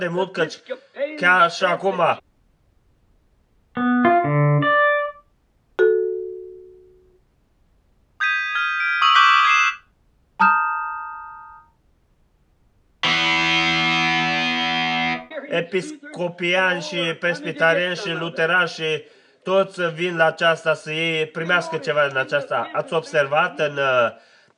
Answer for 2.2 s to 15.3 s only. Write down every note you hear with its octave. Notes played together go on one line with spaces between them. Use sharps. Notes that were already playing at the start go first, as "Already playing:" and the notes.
B3
F4
D3
D5
F#4 A4
D#6 G6 G#6 B6 D#7
F6 G#6
D7
C#6 D#6 E6 F#7
C#6 D6 F#6 G6 B6 G7
G#6 C7 E7
A5 A#5 D#6 F6 G6 E7
E3 B3